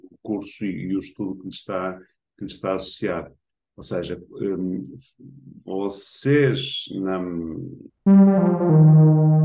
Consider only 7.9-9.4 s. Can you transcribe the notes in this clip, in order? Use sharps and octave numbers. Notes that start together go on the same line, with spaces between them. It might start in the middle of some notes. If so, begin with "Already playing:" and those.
G3
G3
F3
F3
D#3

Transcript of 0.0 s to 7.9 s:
curso e, e o estudo que lhe está, que lhe está associado. Ou seja, um, vocês não,